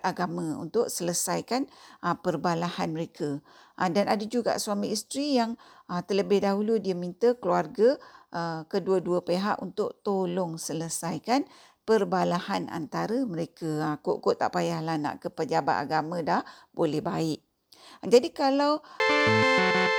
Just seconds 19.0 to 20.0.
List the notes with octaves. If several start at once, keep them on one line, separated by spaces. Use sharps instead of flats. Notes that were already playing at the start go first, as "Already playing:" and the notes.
Already playing: A4 C5
D4
A2
C4
F#3
F#3